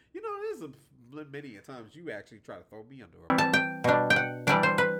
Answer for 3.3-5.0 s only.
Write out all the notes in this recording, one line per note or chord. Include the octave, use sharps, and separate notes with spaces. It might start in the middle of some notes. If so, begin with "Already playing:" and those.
Already playing: E3 G3 C4 E4
A5
G5
B2 G3 D4
G5
F#5
E3 G3 D4 D5
C5
B4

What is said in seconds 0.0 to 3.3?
You know, there's a many a times you actually try to throw me under a